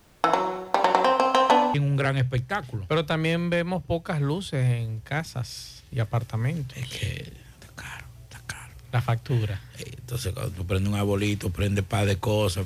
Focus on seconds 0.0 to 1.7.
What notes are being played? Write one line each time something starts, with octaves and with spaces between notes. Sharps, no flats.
E3
F#3
G3
F#3
F#3
C4
C4
C4
B3 D4